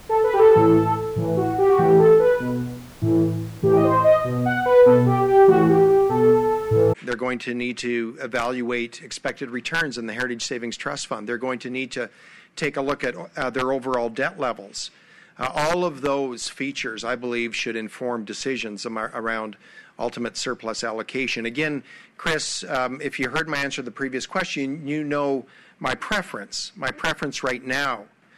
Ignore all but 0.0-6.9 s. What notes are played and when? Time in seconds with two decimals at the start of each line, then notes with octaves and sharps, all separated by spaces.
0.09 A4
0.24 B4
0.33 G4
0.39 A4
0.55 A2 E3
1.16 A2 E3
1.37 F#4
1.58 G4
1.69 F#4
1.78 A2 E3 G4
1.99 A4
2.20 B4
2.40 B2
3.02 A2 E3
3.62 A2 E3 G4
3.76 D#5
3.84 C5
4.04 D#5
4.24 B2
4.46 F#5
4.66 B4
4.86 B2 A4
5.07 G4
5.28 G4
5.48 A2 E3 F#4
5.69 G4
5.89 G4
6.09 B2 A4
6.71 A2 E3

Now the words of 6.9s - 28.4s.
They're going to need to evaluate expected returns in the Heritage Savings Trust Fund. They're going to need to take a look at uh, their overall debt levels. Uh, all of those features, I believe, should inform decisions around ultimate surplus allocation. Again, Chris, um, if you heard my answer to the previous question, you know my preference. My preference right now